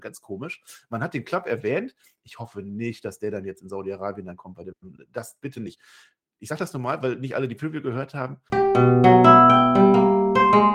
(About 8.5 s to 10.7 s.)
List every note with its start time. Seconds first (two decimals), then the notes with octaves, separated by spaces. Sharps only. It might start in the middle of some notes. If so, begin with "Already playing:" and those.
8.52 G4
8.75 B2
9.04 F#3
9.24 E4
9.50 G5
9.75 G3
9.94 A#3
10.35 C5
10.53 G#3